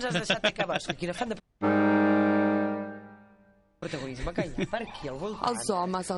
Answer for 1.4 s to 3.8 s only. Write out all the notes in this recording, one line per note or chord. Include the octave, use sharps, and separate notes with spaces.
G#2 G3 A#4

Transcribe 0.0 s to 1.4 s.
ens has deixat acabar. Escolta, quina fan de